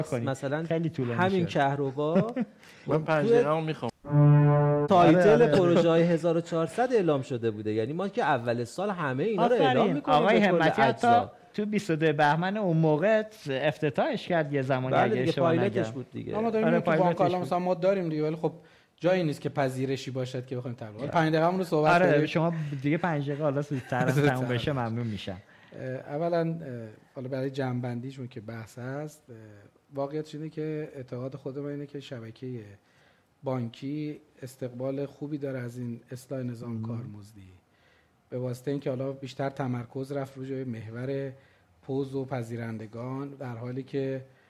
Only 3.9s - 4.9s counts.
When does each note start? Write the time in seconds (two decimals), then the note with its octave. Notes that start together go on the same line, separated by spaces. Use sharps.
4.08 D3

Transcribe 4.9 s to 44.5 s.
title آره، آره. پروژه های 1400 اعلام شده بوده. یعنی ما که اول سال همه اینا رو اعلام می‌کنیم آقای همتی حتی. تو 22 بهمن اون موقع افتتاحش کرد یه زمانی بله اگه دیگه اشتباه پایلتش. بود دیگه ما داریم آره، تو بانک. مثلا ما داریم دیگه ولی خب جایی نیست که پذیرشی باشد که بخوایم تبلیغ پنج دقیقه رو صحبت آره کنیم. شما دیگه پنج دقیقه حالا زودتر. تموم بشه ممنون میشم اولا حالا برای جنبندی چون که بحث هست اه، واقعیتش اینه که اعتقاد خود من اینه که شبکه بانکی استقبال خوبی داره از این اصلاح نظام کارمزدی به واسطه اینکه حالا بیشتر تمرکز رفت روی محور پوز و پذیرندگان در حالی که